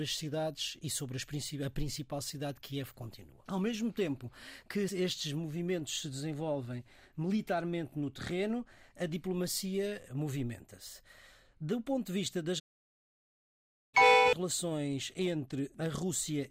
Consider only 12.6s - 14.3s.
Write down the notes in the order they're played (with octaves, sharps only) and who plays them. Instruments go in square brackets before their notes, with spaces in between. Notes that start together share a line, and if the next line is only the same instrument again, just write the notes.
[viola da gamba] A4 B4 [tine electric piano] G5 B5 C#7